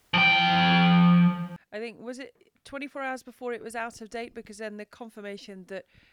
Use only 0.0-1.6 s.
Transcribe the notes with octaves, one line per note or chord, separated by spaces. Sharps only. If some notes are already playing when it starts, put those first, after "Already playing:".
F3 G5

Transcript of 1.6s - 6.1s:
I think, was it 24 hours before it was out of date? Because then the confirmation that